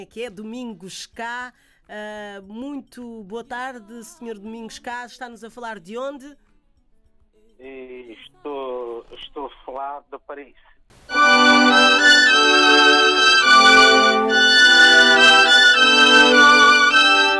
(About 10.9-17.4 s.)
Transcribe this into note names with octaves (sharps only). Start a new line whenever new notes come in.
B3 D4 G4 D6 F#6
E6 G6
F#6 A6
D4 F#4 A4 E6 G6
E6 G6
A3 C4 G4 D6 F#6
F#6 A6
B3 E4 G4
E6 G6
F#6 A6
B3 D4 A4 E6 G6
D6 F#6
D4 G4 E6 G6